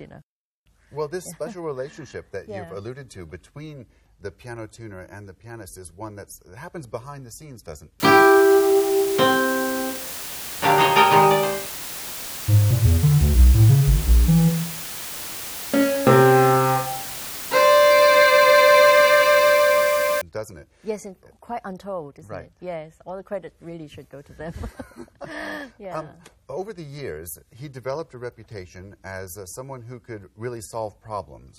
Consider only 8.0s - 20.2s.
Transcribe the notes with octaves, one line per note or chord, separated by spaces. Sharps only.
E4 G4
C4
A#2 D3 F#3 D4 G4 F5
D#4 C5 C#5 D#5
A4 A#4 C#5 D#5 G5
D#3 G3 G#3 D#4
D5
C5
G#2
A#2
E2
D3
D2
B1
A2
C#3
G#1
A#1
E3
C#4
C3 C4
C5 D5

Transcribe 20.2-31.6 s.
doesn't it? Yes, and quite untold, isn't Right. it? Yes, all the credit really should go to them. yeah. Um, over the years, he developed a reputation as uh, someone who could really solve problems